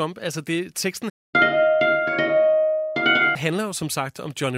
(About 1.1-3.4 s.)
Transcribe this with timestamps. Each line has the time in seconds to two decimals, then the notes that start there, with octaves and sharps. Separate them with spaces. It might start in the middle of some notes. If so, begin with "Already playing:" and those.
1.35 F5
1.42 D#5
1.81 F5
2.07 C#5
2.18 D#5
2.96 F5
3.06 F#5
3.15 F5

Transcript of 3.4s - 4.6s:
handler jo som sagt om Johnny